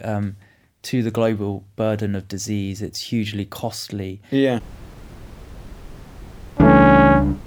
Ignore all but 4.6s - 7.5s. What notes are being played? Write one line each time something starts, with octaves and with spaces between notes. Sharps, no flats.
C#2 C#3 E3 G3 A3 C#4 D4